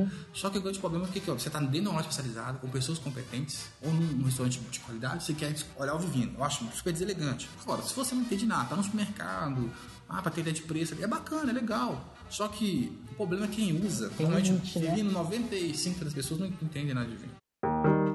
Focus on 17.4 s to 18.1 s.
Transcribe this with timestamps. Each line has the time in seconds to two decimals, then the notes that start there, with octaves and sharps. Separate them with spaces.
17.63 D#2
17.84 D#3 G3